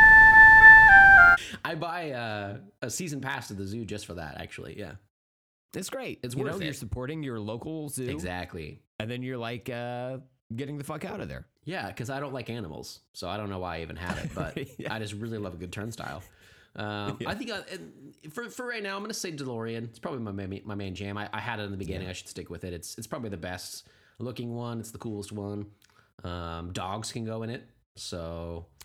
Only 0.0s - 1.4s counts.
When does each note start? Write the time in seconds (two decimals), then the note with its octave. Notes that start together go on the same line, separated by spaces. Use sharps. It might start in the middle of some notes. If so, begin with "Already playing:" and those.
Already playing: A5
0.33 A5
0.61 A5
0.89 G5
1.17 F5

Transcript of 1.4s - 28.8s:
I buy uh, a season pass to the zoo just for that. Actually, yeah, it's great. It's you worth know, it. You're supporting your local zoo, exactly. and then you're like uh, getting the fuck out of there. Yeah, because I don't like animals, so I don't know why I even have it. But Yeah. I just really love a good turnstile. Um, I think uh, and for for right now, I'm going to say DeLorean. It's probably my main, my main jam. I, I had it in the beginning. I should stick with it. It's it's probably the best looking one. It's the coolest one. Um, dogs can go in it, so